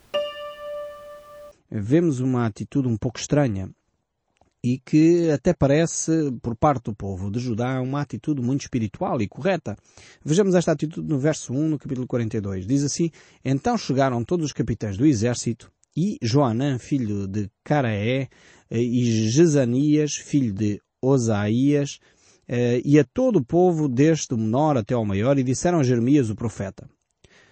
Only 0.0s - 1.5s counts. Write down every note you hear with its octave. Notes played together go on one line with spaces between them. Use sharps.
D5 F7